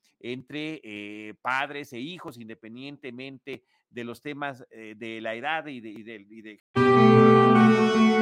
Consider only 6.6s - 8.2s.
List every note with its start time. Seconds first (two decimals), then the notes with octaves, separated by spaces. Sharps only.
6.76 B2 G4
6.97 A3
7.16 B2
7.36 A3
7.55 A3 F#4
7.75 A3
7.94 A3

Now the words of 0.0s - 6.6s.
entre eh, padres e hijos, independientemente de los temas eh, de la edad y de,